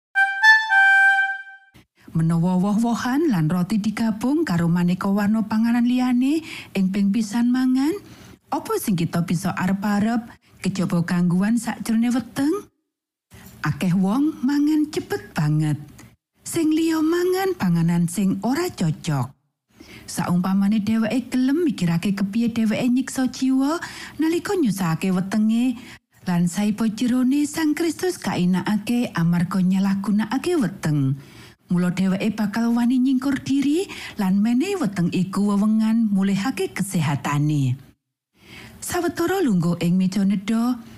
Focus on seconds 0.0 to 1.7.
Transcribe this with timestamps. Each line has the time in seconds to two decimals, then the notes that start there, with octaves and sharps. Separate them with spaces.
0.16 G5
0.43 A5
0.71 G5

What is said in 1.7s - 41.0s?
Menawa woh-wohan lan roti digabung karo maneka warna panganan liyane ing ping pisan mangan, apa sing kita bisa arep-arep kejaba gangguan sakjroning weteng? Akeh wong mangan cepet banget. sing liya mangan panganan sing ora cocok. Saumpamane dheweke gelem mikirake kepiye dheweke nyiksa jiwa nalika nyusahake wetenge lan saipo jerone Sang Kristus kainakake amarga nyalahgunakake weteng. Mula dheweke bakal wani nyingkur diri lan menehi weteng iku wewengan mulihake kesehatane. Sawetara lungguh ing meja nedha,